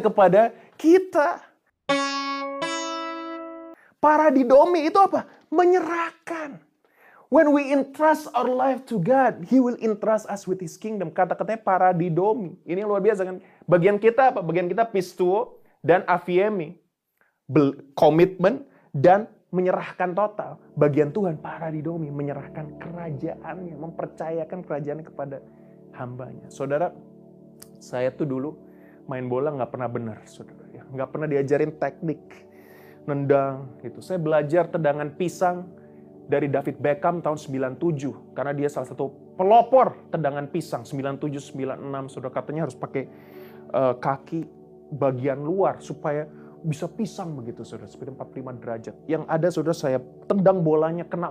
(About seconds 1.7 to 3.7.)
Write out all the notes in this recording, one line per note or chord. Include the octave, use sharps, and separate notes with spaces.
C#4
E4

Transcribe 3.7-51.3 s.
Para didomi itu apa? Menyerahkan. When we entrust our life to God, He will entrust us with His kingdom. Kata-katanya paradidomi. Ini luar biasa kan. Bagian kita apa? Bagian kita pistuo dan afiemi. Komitmen dan menyerahkan total. Bagian Tuhan paradidomi. Menyerahkan kerajaannya. Mempercayakan kerajaannya kepada hambanya. Saudara, saya tuh dulu main bola nggak pernah benar. Saudara. Ya, nggak pernah diajarin teknik. Nendang gitu. Saya belajar tendangan pisang dari David Beckham tahun 97 karena dia salah satu pelopor tendangan pisang 97 96 sudah katanya harus pakai uh, kaki bagian luar supaya bisa pisang begitu saudara seperti 45 derajat. Yang ada saudara saya tendang bolanya kena